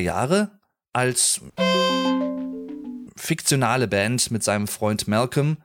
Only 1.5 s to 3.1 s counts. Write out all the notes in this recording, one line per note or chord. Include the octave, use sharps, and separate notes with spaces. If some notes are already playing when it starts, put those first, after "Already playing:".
F#3 C5
F#4
C4
C4
D5
C4
A4
D4
B3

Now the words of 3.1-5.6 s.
fiktionale Band mit seinem Freund Malcolm